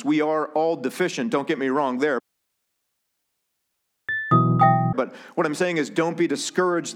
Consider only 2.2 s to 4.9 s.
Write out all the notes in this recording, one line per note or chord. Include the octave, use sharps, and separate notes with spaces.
A6
B2 E3 F#3 D#6
E5 G5 D#6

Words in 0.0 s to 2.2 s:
We are all deficient, don't get me wrong there.